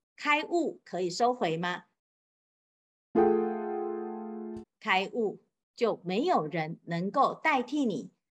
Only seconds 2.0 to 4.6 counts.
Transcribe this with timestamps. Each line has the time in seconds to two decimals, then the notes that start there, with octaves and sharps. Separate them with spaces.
3.15 A3 F4 G#4 A4 F#5 G5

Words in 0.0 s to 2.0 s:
开悟可以收回吗？